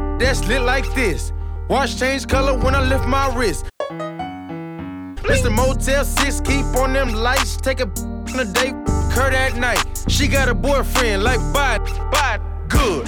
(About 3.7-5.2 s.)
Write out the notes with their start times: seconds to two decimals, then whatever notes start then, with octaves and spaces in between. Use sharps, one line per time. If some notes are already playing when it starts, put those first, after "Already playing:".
3.80 C#5
3.90 E3
4.00 D#5
4.19 F#2 F#5
4.49 E3
4.79 F#2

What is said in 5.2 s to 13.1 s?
Mr. Motel 6, keep on them lights. Take a on a date, Kurt at night. She got a boyfriend like bad, bad, good.